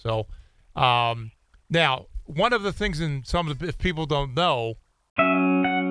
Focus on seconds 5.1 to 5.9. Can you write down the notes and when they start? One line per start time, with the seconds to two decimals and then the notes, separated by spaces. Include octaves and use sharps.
5.18 F#3 C#4 E5
5.64 F#5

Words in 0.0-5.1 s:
Yep. So um, now one of the things, and some of the, if people don't know,